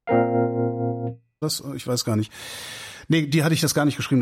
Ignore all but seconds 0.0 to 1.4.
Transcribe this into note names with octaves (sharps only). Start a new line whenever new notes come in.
A#2 C4 A#4 F5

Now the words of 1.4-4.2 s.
das, ich weiß gar nicht. Nee, die hatte ich das gar nicht geschrieben.